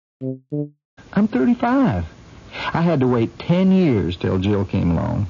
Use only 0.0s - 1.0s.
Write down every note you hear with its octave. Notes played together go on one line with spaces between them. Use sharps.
C3
D3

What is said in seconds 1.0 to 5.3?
I'm 35. I had to wait 10 years till Jill came along.